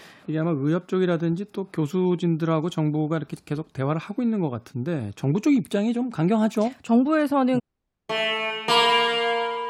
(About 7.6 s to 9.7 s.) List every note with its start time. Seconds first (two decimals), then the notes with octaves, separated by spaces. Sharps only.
8.09 A3
8.68 A#3 A#5 B5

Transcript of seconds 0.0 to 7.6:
이게 아마 의협 쪽이라든지 또 교수진들하고 정부가 이렇게 계속 대화를 하고 있는 것 같은데 정부 쪽 입장이 좀 강경하죠. 정부에서는